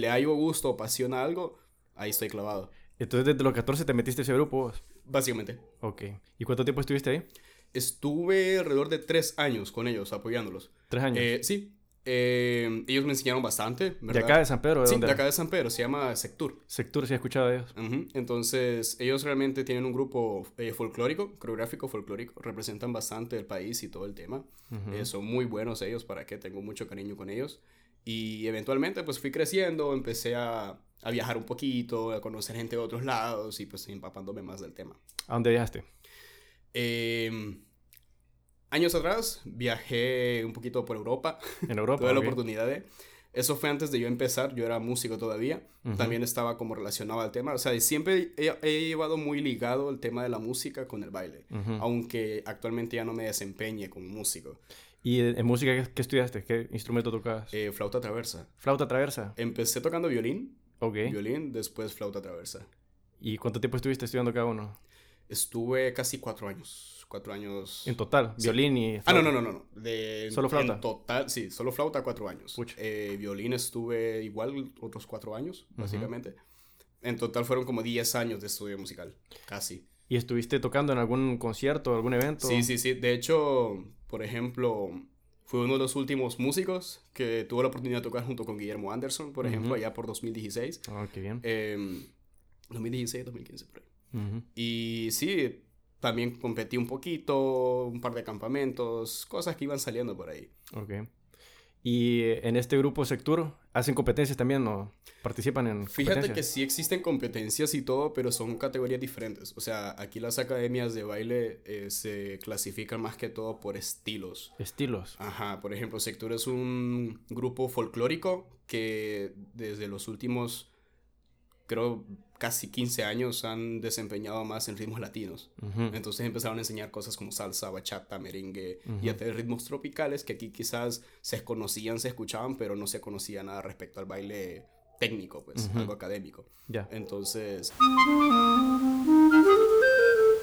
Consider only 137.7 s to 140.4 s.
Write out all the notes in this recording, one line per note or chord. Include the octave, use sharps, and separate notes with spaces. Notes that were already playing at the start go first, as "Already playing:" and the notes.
C4 D#6
C6
D4
D6
A#3 D#6
C4
C4
D#4
D#4 F6
G4 D#6
A4
A4
C5 G6
A#4
A4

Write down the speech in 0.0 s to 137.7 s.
le hallo gusto o pasión a algo, ahí estoy clavado. Entonces desde los 14 te metiste a ese grupo Básicamente. Ok. ¿Y cuánto tiempo estuviste ahí? Estuve alrededor de tres años con ellos, apoyándolos. ¿Tres años? Eh, sí, eh, ellos me enseñaron bastante, ¿verdad? ¿De acá de San Pedro? ¿de sí, de acá de San Pedro, se llama Sectur. Sectur, sí he escuchado de ellos. Entonces, ellos realmente tienen un grupo eh, folclórico, coreográfico folclórico, representan bastante el país y todo el tema. Eh, son muy buenos ellos, para que tengo mucho cariño con ellos. Y eventualmente, pues fui creciendo, empecé a, a, viajar un poquito, a conocer gente de otros lados y pues empapándome más del tema. ¿A dónde viajaste? Eh Años atrás viajé un poquito por Europa. En Europa. Tuve la oportunidad de. Eso fue antes de yo empezar, yo era músico todavía, también estaba como relacionado al tema, o sea, siempre he, llevado muy ligado el tema de la música con el baile, aunque actualmente ya no me desempeñe como músico. ¿Y en música qué, estudiaste? ¿Qué instrumento tocabas? Eh, flauta traversa. ¿Flauta traversa? Empecé tocando violín. Ok. Violín, después flauta traversa. ¿Y cuánto tiempo estuviste estudiando cada uno? Estuve casi cuatro años cuatro años. En total, violín y. Ah, no, no, no, no. De, ¿Solo flauta? En total, sí, solo flauta cuatro años. Eh, violín estuve igual otros cuatro años, básicamente. En total fueron como diez años de estudio musical, casi. ¿Y estuviste tocando en algún concierto, algún evento? Sí, sí, sí. De hecho, por ejemplo, fue uno de los últimos músicos que tuvo la oportunidad de tocar junto con Guillermo Anderson, por ejemplo, allá por 2016. Ah, qué bien. 2016, 2015, por ahí. Y sí, también competí un poquito, un par de campamentos, cosas que iban saliendo por ahí. Ok. ¿Y en este grupo Sectur hacen competencias también o participan en Fíjate que sí existen competencias y todo, pero son categorías diferentes. O sea, aquí las academias de baile eh, se clasifican más que todo por estilos. Estilos. Ajá, por ejemplo, Sectur es un grupo folclórico que desde los últimos creo, casi 15 años han desempeñado más en ritmos latinos. Entonces empezaron a enseñar cosas como salsa, bachata, merengue y hasta ritmos tropicales que aquí quizás se conocían, se escuchaban, pero no se conocía nada respecto al baile técnico, pues, algo académico. Ya. Entonces